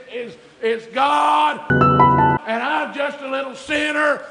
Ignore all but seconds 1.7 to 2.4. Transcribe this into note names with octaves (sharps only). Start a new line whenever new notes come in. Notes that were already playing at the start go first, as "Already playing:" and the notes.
Already playing: E2 C#3 F#3 B3 F#6
E6
B5
A5